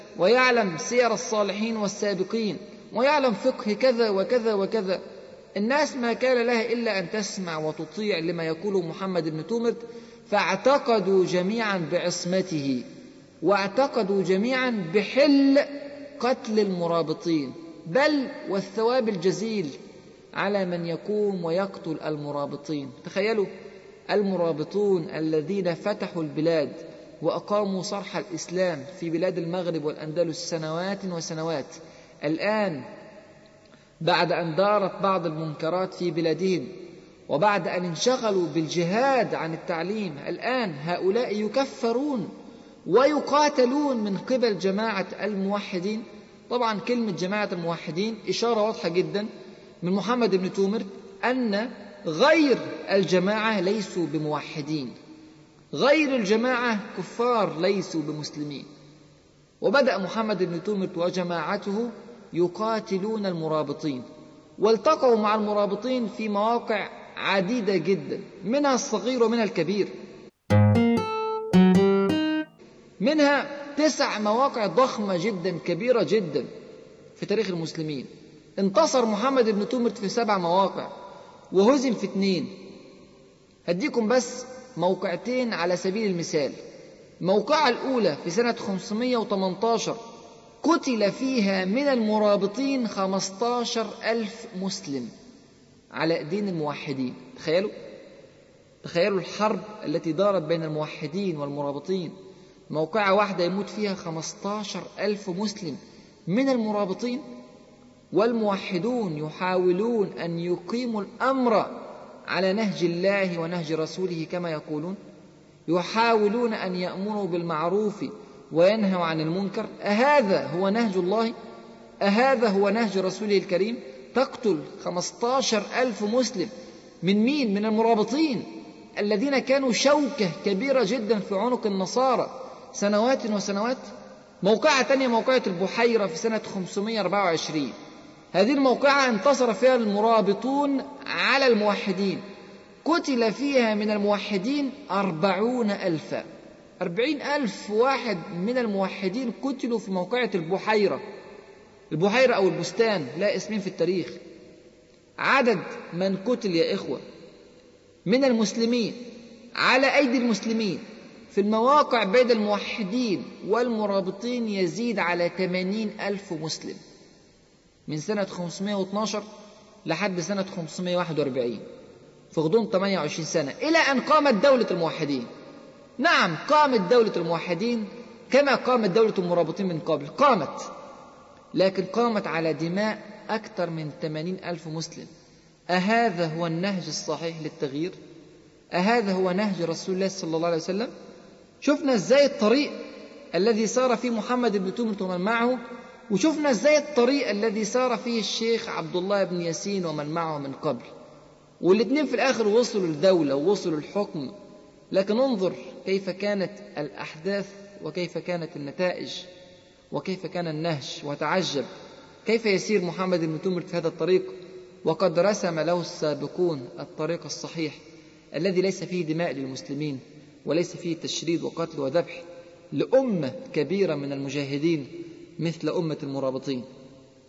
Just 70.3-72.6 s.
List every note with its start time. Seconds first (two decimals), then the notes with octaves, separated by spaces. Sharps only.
70.50 G#2
70.75 A#3
70.97 A4
71.53 F#3
71.75 G3
72.09 D#4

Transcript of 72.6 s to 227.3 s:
منها تسع مواقع ضخمة جدا كبيرة جدا في تاريخ المسلمين. انتصر محمد بن تومرت في سبع مواقع وهزم في اثنين هديكم بس موقعتين على سبيل المثال. موقعة الأولى في سنة 518 قتل فيها من المرابطين 15 ألف مسلم على أيدين الموحدين. تخيلوا؟ تخيلوا الحرب التي دارت بين الموحدين والمرابطين. موقعة واحدة يموت فيها 15 ألف مسلم من المرابطين والموحدون يحاولون أن يقيموا الأمر على نهج الله ونهج رسوله كما يقولون يحاولون أن يأمروا بالمعروف وينهوا عن المنكر. أهذا هو نهج الله؟ أهذا هو نهج رسوله الكريم؟ تقتل خمسة ألف مسلم من مين؟ من المرابطين الذين كانوا شوكة كبيرة جدا في عنق النصارى. سنوات وسنوات. موقعة تانية موقعة البحيرة في سنة 524 هذه الموقعة انتصر فيها المرابطون على الموحدين. قتل فيها من الموحدين أربعون ألفا. أربعين ألف واحد من الموحدين قتلوا في موقعة البحيرة. البحيرة أو البستان لا اسمين في التاريخ. عدد من قتل يا إخوة؟ من المسلمين على أيدي المسلمين. في المواقع بين الموحدين والمرابطين يزيد على ثمانين ألف مسلم من سنة 512 لحد سنة 541 في غضون 28 سنة إلى أن قامت دولة الموحدين. نعم قامت دولة الموحدين كما قامت دولة المرابطين من قبل. قامت لكن قامت على دماء أكثر من 80 ألف مسلم. أهذا هو النهج الصحيح للتغيير؟ أهذا هو نهج رسول الله صلى الله عليه وسلم؟ شفنا إزاي الطريق الذي سار فيه محمد بن تومر ومن معه وشفنا إزاي الطريق الذي سار فيه الشيخ عبد الله بن ياسين ومن معه من قبل. والاثنين في الآخر وصلوا للدولة ووصلوا للحكم. لكن انظر كيف كانت الأحداث وكيف كانت النتائج وكيف كان النهج وتعجب. كيف يسير محمد بن تومر في هذا الطريق؟ وقد رسم له السابقون الطريق الصحيح الذي ليس فيه دماء للمسلمين. وليس فيه تشريد وقتل وذبح لأمة كبيرة من المجاهدين مثل أمة المرابطين.